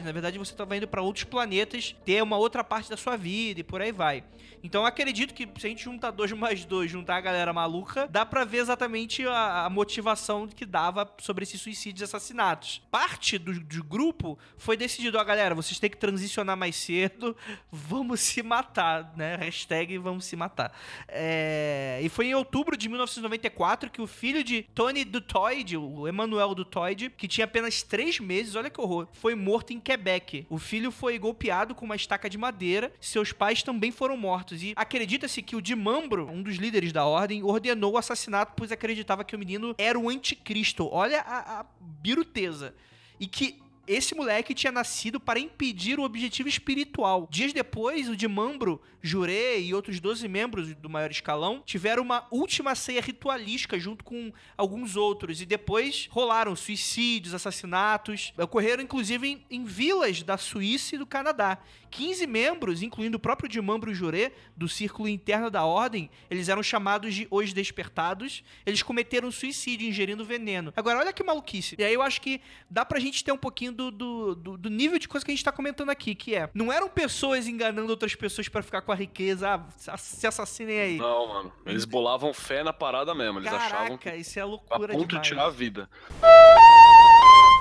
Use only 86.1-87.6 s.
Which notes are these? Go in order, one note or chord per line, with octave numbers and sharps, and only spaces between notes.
E5
A#5
C6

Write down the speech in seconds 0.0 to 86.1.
Na verdade, você estava indo para outros planetas, ter uma outra parte da sua vida e por aí vai. Então, acredito que se a gente juntar dois mais dois, juntar a galera maluca, dá para ver exatamente a, a, motivação que dava sobre esses suicídios e assassinatos. Parte do, do grupo foi decidido, ó, galera, vocês têm que transicionar mais cedo, vamos se matar, né? Hashtag vamos se matar. É... E foi em outubro de 1994 que o filho de Tony Dutoid, o Emmanuel Dutoid, que tinha apenas três meses, olha que horror, foi morto em Quebec. O filho foi golpeado com uma estaca de madeira, seus pais também foram mortos. E acredita-se que o Dimambro, um dos líderes da ordem, ordenou o assassinato, pois acreditava que o menino era o anticristo. Olha a, a biruteza. E que esse moleque tinha nascido para impedir o objetivo espiritual. Dias depois, o de Mambro, Juré e outros 12 membros do maior escalão tiveram uma última ceia ritualística junto com alguns outros. E depois rolaram suicídios, assassinatos. Ocorreram inclusive em, em vilas da Suíça e do Canadá. 15 membros, incluindo o próprio de Mambro Juré, do círculo interno da ordem, eles eram chamados de Os Despertados. Eles cometeram suicídio ingerindo veneno. Agora, olha que maluquice. E aí eu acho que dá pra gente ter um pouquinho do, do, do, do, nível de coisa que a gente tá comentando aqui, que é, não eram pessoas enganando outras pessoas para ficar com a riqueza, ah, se assassinem aí. Não, mano. Eles bolavam fé na parada mesmo. Eles Caraca, achavam que isso é loucura a ponto demais. de tirar a vida.